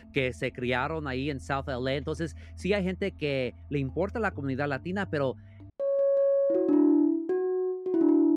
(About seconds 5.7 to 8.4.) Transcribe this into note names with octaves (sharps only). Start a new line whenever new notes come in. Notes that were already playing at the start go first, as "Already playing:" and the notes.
C#5
C#5
C#5
E4
F#4
D4
E4
F#4
F#4
E4
D4
E4